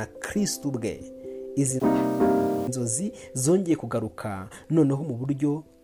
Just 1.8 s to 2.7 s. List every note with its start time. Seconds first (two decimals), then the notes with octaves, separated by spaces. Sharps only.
1.81 C3 G3 A#3 D#4
2.19 C3 G3 A#3 D#4